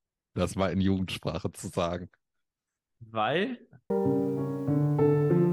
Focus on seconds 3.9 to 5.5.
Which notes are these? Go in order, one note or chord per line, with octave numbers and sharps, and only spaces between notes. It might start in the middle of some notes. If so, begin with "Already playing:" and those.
Already playing: G3 A#4
C#3
C#4
D3
D3 A4
F3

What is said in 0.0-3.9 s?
Das mal in Jugendsprache zu sagen. Weil?